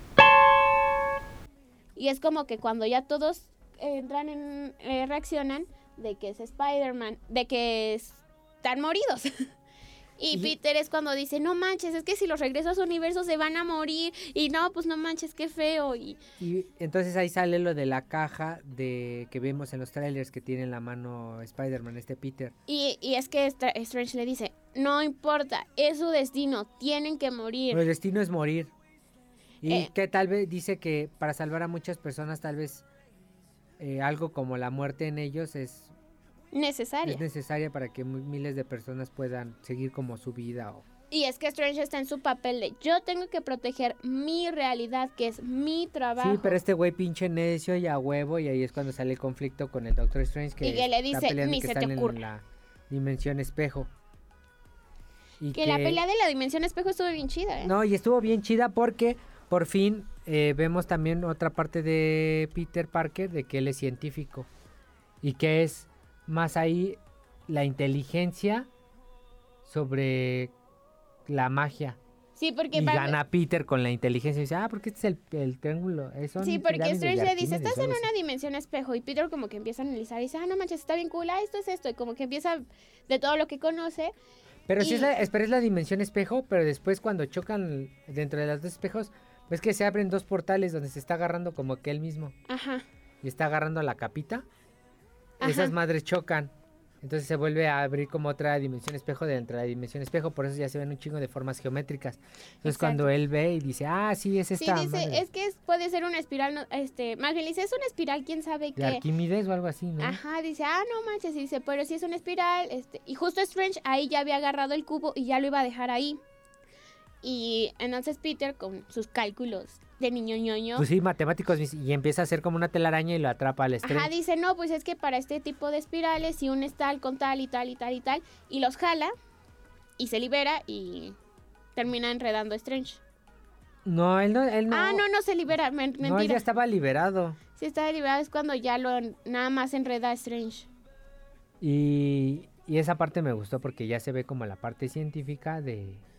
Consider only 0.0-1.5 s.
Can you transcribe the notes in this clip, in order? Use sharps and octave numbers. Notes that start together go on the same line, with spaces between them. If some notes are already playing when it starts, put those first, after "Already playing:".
C#5 A5 C6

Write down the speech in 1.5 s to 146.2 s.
Y es como que cuando ya todos entran en, eh, reaccionan de que es Spider-Man, de que es- están moridos. Y, Y- Peter es cuando dice, no manches, es que si los regreso a su universo se van a morir. Y no, pues no manches, qué feo. Y Y entonces ahí sale lo de la caja de que vemos en los trailers que tiene en la mano Spider-Man, este Peter. Y, y es que Stra- Strange le dice, no importa, es su destino, tienen que morir. Pero el destino es morir. Y Eh. que tal vez dice que para salvar a muchas personas tal vez eh, algo como la muerte en ellos es, Necesaria. es necesaria para que miles de personas puedan seguir como su vida. O... y es que Strange está en su papel de, yo tengo que proteger mi realidad, que es mi trabajo. Sí, pero este güey pinche necio y a huevo y ahí es cuando sale el conflicto con el Doctor Strange que, Y que le dice, "Ni que se te ocurra". en la dimensión espejo. Y que, la pelea de la dimensión espejo estuvo bien chida, ¿eh? No, y estuvo bien chida porque por fin eh, vemos también otra parte de Peter Parker de que él es científico y que es más ahí la inteligencia sobre la magia. Sí, porque Y para- gana Peter con la inteligencia y dice, ah, porque este es el, el triángulo. son Sí, porque Strange le dice, estás en una así". dimensión espejo. Y Peter como que empieza a analizar y dice, ah, no manches, está bien cool, ah, esto es esto. Y como que empieza de todo lo que conoce. Pero sí y- es la, espera, es la dimensión espejo, pero después cuando chocan dentro de los dos espejos, ves que se abren dos portales donde se está agarrando como que él mismo. Ajá. y está agarrando la capita, Ajá. esas madres chocan. Entonces se vuelve a abrir como otra dimensión espejo dentro de la dimensión espejo, por eso ya se ven un chingo de formas geométricas. Entonces Exacto. cuando él ve y dice, ah, sí, es Sí, esta dice, madre es que es- puede ser una espiral, no- este, más bien dice, es una espiral, quién sabe qué. Arquímedes o algo así, ¿no? Ajá, dice, ah, no manches, y dice, pero si es una espiral, este, y justo Strange ahí ya había agarrado el cubo y ya lo iba a dejar ahí. Y entonces Peter, con sus cálculos de niño ñoño, Pues sí, matemáticos, y empieza a hacer como una telaraña y lo atrapa al ajá, estrella. dice, no, pues es que para este tipo de espirales, si un es tal con tal y tal y tal y tal, y los jala, y se libera, y termina enredando a Strange. No, él no, él no. Ah, no, no se libera, men- No, él mentira. ya estaba liberado. Si está liberado es cuando ya lo nada más enreda a Strange. Y, y esa parte me gustó porque ya se ve como la parte científica de,